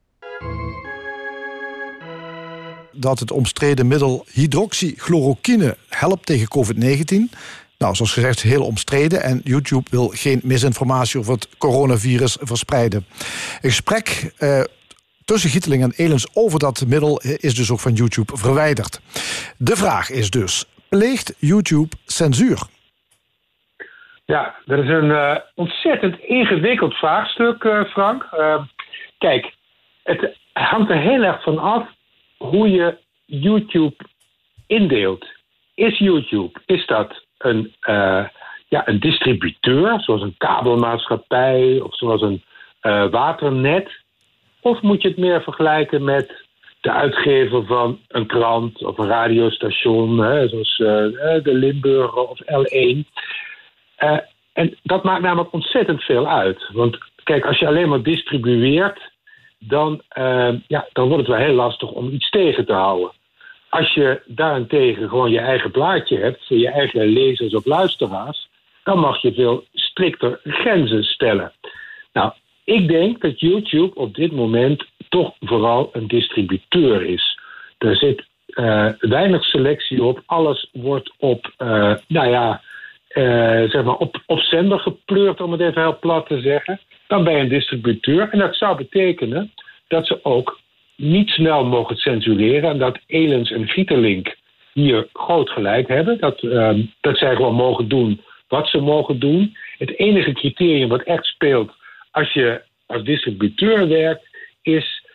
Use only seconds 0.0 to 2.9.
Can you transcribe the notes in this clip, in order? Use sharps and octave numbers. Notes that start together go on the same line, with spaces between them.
G#4 B4 F5
D#2 A2 E3 C5 C6 C#6
C#4 G#4 C#5 G#5
E3 B4 E5 B5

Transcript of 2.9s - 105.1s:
dat het omstreden middel hydroxychloroquine helpt tegen COVID-19. Nou, zoals gezegd, heel omstreden. En YouTube wil geen misinformatie over het coronavirus verspreiden. Een gesprek eh, tussen Gieteling en Elens over dat middel eh, is dus ook van YouTube verwijderd. De vraag is dus: pleegt YouTube censuur? Ja, dat is een eh, ontzettend ingewikkeld vraagstuk, eh, Frank. Eh, kijk, het hangt er heel erg van af hoe je YouTube indeelt. Is YouTube, is dat een, ja, een distributeur, zoals een kabelmaatschappij of zoals een waternet? Of moet je het meer vergelijken met de uitgever van een krant of een radiostation, hè, zoals eh, de Limburger of L1? Eh, en dat maakt namelijk ontzettend veel uit. Want kijk, als je alleen maar distribueert, dan, eh, ja, dan wordt het wel heel lastig om iets tegen te houden. Als je daarentegen gewoon je eigen blaadje hebt voor je eigen lezers of luisteraars, dan mag je veel strikter grenzen stellen. Nou, ik denk dat YouTube op dit moment toch vooral een distributeur is. Er zit eh, weinig selectie op. Alles wordt op, eh, nou ja, eh, zeg maar op, op zender gepleurd, om het even heel plat te zeggen. Dan ben je een distributeur. En dat zou betekenen dat ze ook niet snel mogen censureren. En dat Elens en Gieterlink hier groot gelijk hebben. Dat, ehm, dat zij gewoon mogen doen wat ze mogen doen. Het enige criterium wat echt speelt als je als distributeur werkt, is: